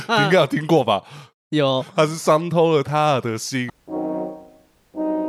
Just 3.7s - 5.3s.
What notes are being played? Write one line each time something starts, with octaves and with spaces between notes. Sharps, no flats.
F#2 D#3 F#3 C4 D#4
G2 F#3 C4 D#4